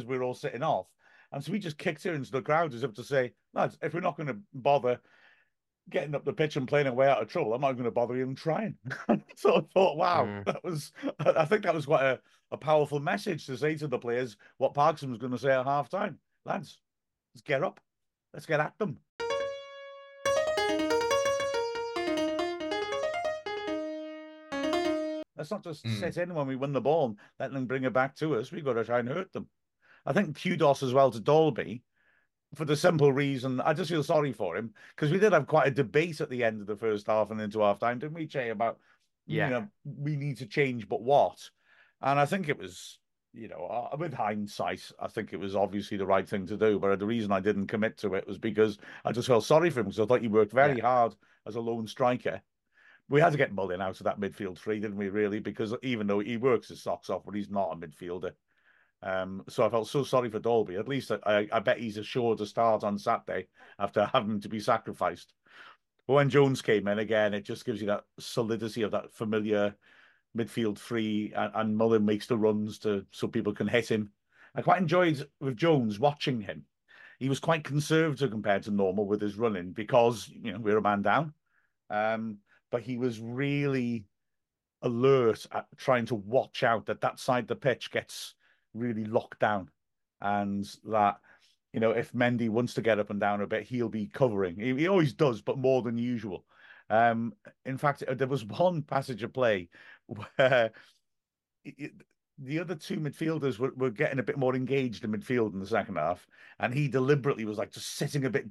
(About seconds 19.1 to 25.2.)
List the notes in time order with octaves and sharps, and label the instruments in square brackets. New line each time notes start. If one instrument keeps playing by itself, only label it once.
[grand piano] A#4
C#5
C#5
C#5
D#5
D#5
G#4
D#4
D#4
A#4
A#4
C#5
C#5
C#5
A#4
A#4
F4
D#4
D#4
D#4
F4
D#4
G#4
G#4
C#5
D#5
F5
D#5
G#4
G#4
D#4
C#4
D#4
F4
D#4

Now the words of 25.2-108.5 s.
Let's not just mm. sit in when we win the ball and let them bring it back to us. We've got to try and hurt them. I think kudos as well to Dalby for the simple reason I just feel sorry for him because we did have quite a debate at the end of the first half and into half time, didn't we, Chay, about, yeah. you know, we need to change, but what? And I think it was, you know, uh, with hindsight, I think it was obviously the right thing to do. But the reason I didn't commit to it was because I just felt sorry for him because I thought he worked very yeah. hard as a lone striker. We had to get Mullin out of that midfield three, didn't we, really? Because even though he works his socks off, but he's not a midfielder. Um, so I felt so sorry for Dalby. At least I, I bet he's assured to start on Saturday after having to be sacrificed. But when Jones came in again, it just gives you that solidity of that familiar midfield free, and, and Mullin makes the runs to so people can hit him. I quite enjoyed with Jones watching him. He was quite conservative compared to normal with his running because you know we're a man down, um, but he was really alert at trying to watch out that that side the pitch gets really locked down, and that you know if Mendy wants to get up and down a bit, he'll be covering. He, he always does, but more than usual. Um, in fact, there was one passage of play where the other two midfielders were, were getting a bit more engaged in midfield in the second half, and he deliberately was like just sitting a bit